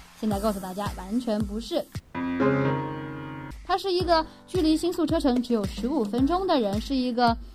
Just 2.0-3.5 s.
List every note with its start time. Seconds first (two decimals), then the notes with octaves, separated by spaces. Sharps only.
2.15 F2
2.40 C#3 G#3 C4
2.65 D#3